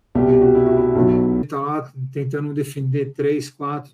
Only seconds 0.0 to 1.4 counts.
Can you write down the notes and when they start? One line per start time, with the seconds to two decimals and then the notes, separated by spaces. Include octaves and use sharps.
0.15 C2 B2 G3 G4
0.28 G4
0.41 F#4
0.55 E4
0.66 F#4
0.77 E4
0.95 B1 B2 F#3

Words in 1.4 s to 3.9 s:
está lá tentando defender três, quatro